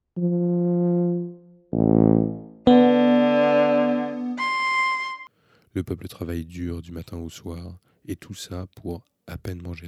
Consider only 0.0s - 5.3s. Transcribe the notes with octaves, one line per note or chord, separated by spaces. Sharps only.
F3
A1
D3 B3
C6